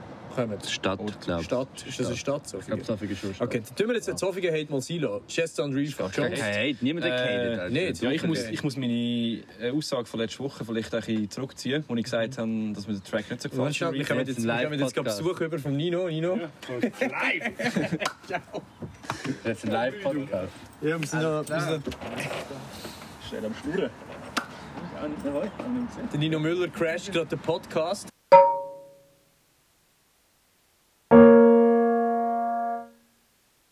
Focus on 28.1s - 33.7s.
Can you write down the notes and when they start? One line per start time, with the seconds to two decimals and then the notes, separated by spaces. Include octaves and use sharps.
28.32 C#5 A#5
31.11 A#3 C#5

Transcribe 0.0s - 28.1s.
kommen. Stadt, glaube ich. Stadt, ist das eine Stadt, Ich Zoffingen? glaube, Zofingen ist schon Stadt. Okay, dann tun wir jetzt Zofingen Hate mal Silo. Chester und Reef. Kein Hate, niemand hat Äh, Alter. nicht. Ja, ich muss, ich muss meine äh, Aussage von letzter Woche vielleicht ein bisschen zurückziehen, wo ich gesagt habe, dass mir der Track nicht so gefallen Warte, wir kommen jetzt, wir jetzt gerade Live-Podcast. Besuch über von Nino. Nino? Das ist ein Live-Podcast. Ja, wir sind noch, wir sind noch, Schnell am Schnurren. Der Nino Müller crasht gerade den Podcast.